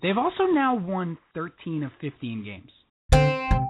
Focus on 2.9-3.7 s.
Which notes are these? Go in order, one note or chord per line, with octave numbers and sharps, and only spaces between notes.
D3 C4
C3